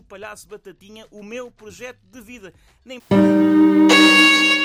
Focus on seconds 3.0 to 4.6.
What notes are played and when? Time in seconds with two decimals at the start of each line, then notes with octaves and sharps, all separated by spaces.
3.11 G3 D#4
3.89 C#5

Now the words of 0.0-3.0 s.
palhaço Batatinha, o meu projeto de vida. Nem